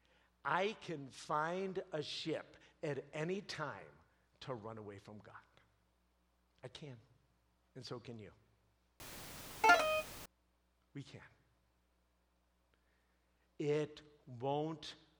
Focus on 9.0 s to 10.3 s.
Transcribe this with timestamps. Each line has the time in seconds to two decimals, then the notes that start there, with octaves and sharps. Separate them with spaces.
9.64 A4
9.69 F4
9.74 E5
9.79 D#5